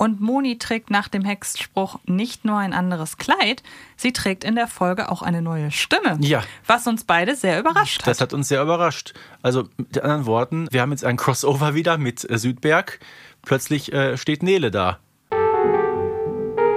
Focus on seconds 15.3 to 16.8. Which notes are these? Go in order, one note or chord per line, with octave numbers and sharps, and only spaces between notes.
F#2 G4 A4
F#4 G#4
D#3 G3 B3
G4 A4
F#2
D#3 G3 B3
G#4 A#4